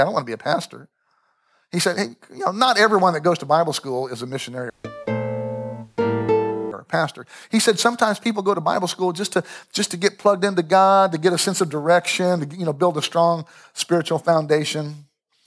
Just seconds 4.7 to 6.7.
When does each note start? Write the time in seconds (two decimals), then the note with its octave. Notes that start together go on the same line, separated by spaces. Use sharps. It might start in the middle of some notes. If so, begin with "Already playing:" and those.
4.84 D5
5.07 A#2 A3 C5
5.98 A2 G3 A#3 A#4
6.29 A4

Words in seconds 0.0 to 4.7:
I don't want to be a pastor. He said, hey, you know, not everyone that goes to Bible school is a missionary